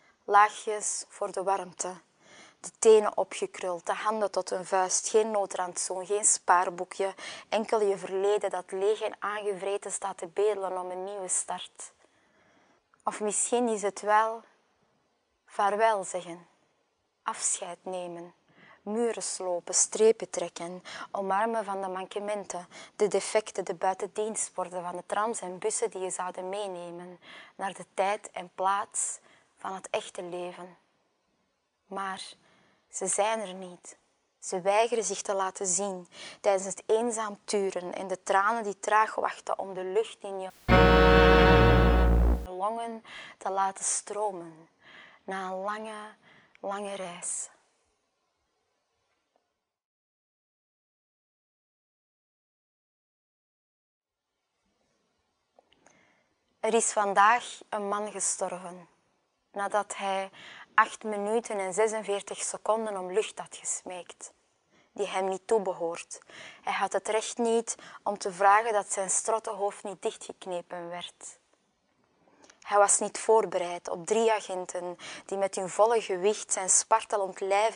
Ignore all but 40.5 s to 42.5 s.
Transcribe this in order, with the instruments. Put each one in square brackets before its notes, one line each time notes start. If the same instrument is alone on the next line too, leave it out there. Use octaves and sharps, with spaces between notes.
[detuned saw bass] A#1 [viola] D#3 F#3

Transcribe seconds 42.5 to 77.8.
longen te laten stromen na een lange, lange reis. Er is vandaag een man gestorven nadat hij 8 minuten en 46 seconden om lucht had gesmeekt, die hem niet toebehoort. Hij had het recht niet om te vragen dat zijn strottenhoofd niet dichtgeknepen werd. Hij was niet voorbereid op drie agenten die met hun volle gewicht zijn spartelend lijf